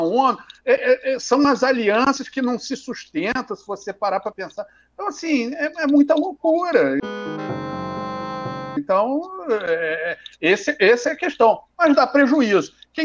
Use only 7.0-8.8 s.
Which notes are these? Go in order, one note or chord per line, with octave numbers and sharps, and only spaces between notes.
G#3 B3
D#3
G3 C4
F#1
F#2
G#3
D#3
F#1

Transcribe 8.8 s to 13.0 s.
Então, é, esse, essa é a questão. Mas dá prejuízo. Quem